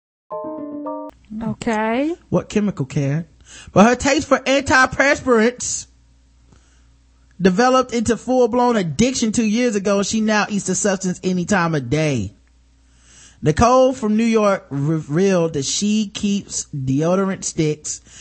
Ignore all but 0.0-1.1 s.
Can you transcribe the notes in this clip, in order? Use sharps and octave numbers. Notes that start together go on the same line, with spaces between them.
A4 D#5 A5 C6
D#4
D4
D4
C5 D#5 A#5 D6